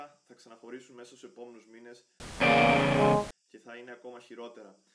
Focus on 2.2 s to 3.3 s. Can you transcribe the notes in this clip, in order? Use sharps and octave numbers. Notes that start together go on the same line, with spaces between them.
E2 C#3 A#3 D5
G#3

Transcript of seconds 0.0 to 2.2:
θα ξαναχωρήσουν μέσα στους επόμενους μήνες